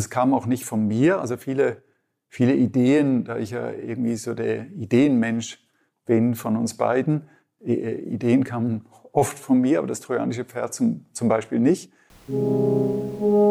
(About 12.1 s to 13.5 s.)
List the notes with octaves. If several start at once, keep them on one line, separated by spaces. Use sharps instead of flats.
C3 E3 G3 G#3 G#4
G#3 G#4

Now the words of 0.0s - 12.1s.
es kam auch nicht von mir, also viele viele Ideen, da ich ja irgendwie so der Ideenmensch bin von uns beiden. Ideen kamen oft von mir, aber das trojanische Pferd zum, zum Beispiel nicht.